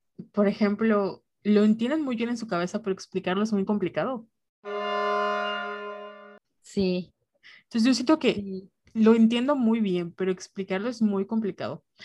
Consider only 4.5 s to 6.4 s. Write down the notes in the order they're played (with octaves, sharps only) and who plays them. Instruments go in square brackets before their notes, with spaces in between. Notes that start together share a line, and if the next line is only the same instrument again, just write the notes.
[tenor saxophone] G#3 [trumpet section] D5 F5